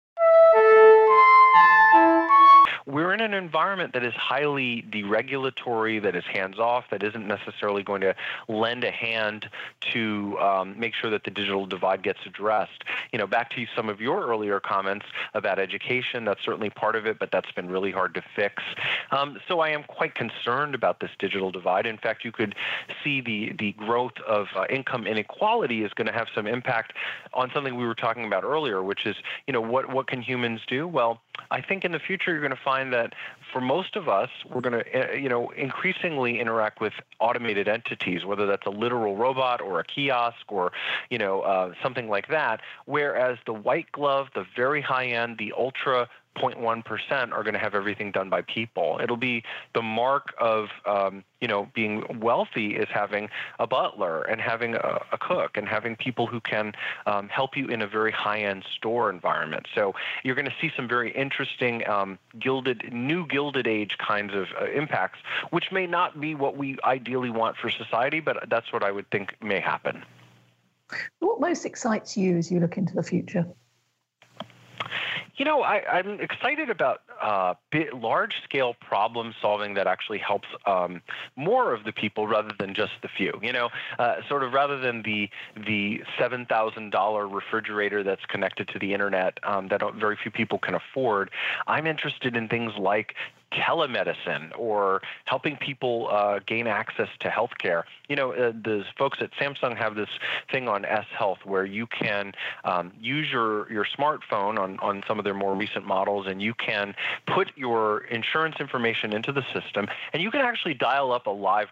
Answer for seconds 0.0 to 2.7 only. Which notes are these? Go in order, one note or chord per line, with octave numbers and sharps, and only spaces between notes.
E5
A4
C6
A5
E4
C#6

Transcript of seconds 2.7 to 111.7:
We're in an environment that is highly deregulatory, that is hands-off, that isn't necessarily going to lend a hand to um, make sure that the digital divide gets addressed. You know, back to some of your earlier comments about education, that's certainly part of it, but that's been really hard to fix. Um, so I am quite concerned about this digital divide. In fact, fact, you could see the the growth of uh, income inequality is going to have some impact on something we were talking about earlier, which is you know what what can humans do? Well, I think in the future you're going to find that for most of us, we're going to, uh, you know, increasingly interact with automated entities, whether that's a literal robot or a kiosk or, you know, uh, something like that. Whereas the white glove, the very high end, the ultra 0.1% are going to have everything done by people. It'll be the mark of um, you know being wealthy is having a butler and having a, a cook and having people who can um, help you in a very high-end store environment. So you're going to see some very interesting um, gilded, new gilded age kinds of uh, impacts, which may not be what we ideally want for society, but that's what I would think may happen. What most excites you as you look into the future? You know, I, am excited about uh, large scale problem solving that actually helps um, more of the people rather than just the few. You know, uh, sort of rather than the the seven thousand dollar refrigerator that's connected to the internet um, that very few people can afford. I'm interested in things like telemedicine or helping people uh, gain access to healthcare. You know, uh, the folks at Samsung have this thing on S Health where you can um, use your, your smartphone on, on some of their more recent models and you can put your insurance information into the system and you can actually dial up a live